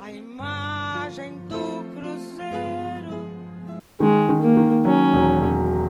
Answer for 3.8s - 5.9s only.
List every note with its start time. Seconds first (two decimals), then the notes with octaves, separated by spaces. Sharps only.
4.00 D#3 G#3
4.29 D#3
4.42 A#3
4.57 D#3
4.85 F#3 C#4
5.13 E1
5.41 E1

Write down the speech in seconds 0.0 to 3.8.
A